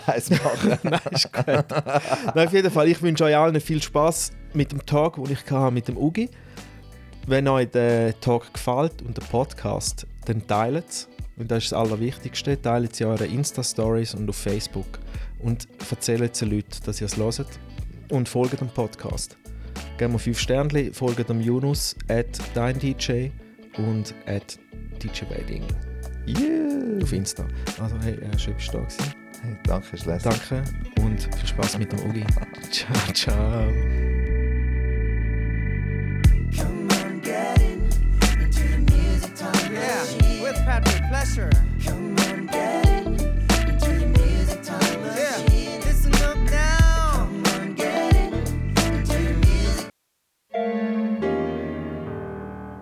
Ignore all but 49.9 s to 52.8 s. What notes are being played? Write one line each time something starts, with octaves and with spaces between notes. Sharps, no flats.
G#3 A3 A#4 C#5 E5 F5
E2 D#3 A#3 C#4 F4 G4 D#5
D#1 G2